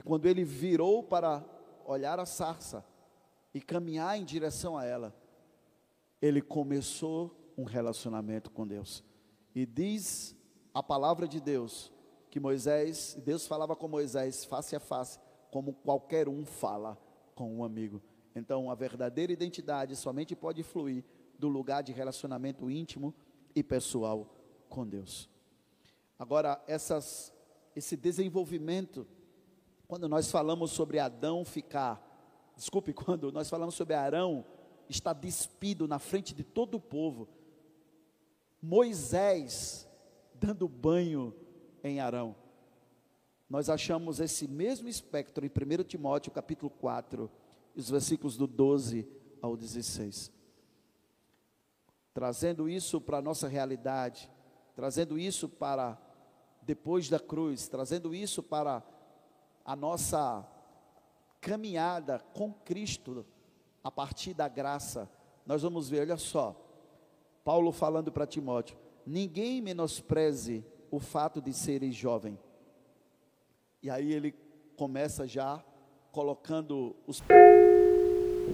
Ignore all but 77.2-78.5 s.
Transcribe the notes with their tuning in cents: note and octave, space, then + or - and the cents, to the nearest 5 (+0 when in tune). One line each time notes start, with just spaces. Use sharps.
F4 +40 G#4 +0